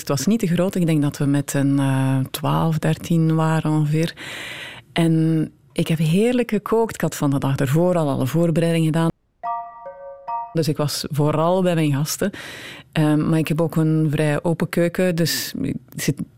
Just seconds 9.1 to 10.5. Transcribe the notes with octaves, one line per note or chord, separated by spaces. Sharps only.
F5 A#5 D6
C#5
F5 A#5 D6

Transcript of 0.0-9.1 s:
Het was niet te groot. Ik denk dat we met een eh 12, 13 waren ongeveer. En ik heb heerlijk gekookt. Ik had van de dag ervoor al alle voorbereidingen gedaan.